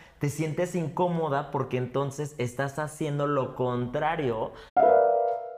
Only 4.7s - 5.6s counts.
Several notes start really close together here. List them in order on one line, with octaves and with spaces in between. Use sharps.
F5 E5 B4 A#4 D5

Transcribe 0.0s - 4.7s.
te sientes incómoda porque entonces estás haciendo lo contrario